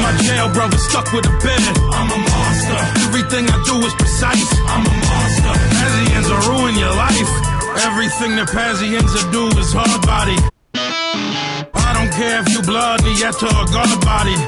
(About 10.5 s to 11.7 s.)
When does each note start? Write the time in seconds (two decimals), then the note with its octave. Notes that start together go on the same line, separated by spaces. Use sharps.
10.75 B3 D#5
10.90 E4
11.14 G#3 D4
11.31 D3 G#4